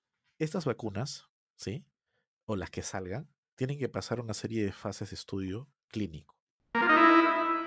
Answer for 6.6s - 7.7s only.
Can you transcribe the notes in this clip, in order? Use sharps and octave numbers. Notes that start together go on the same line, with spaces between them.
A#3
F4
D#4
E4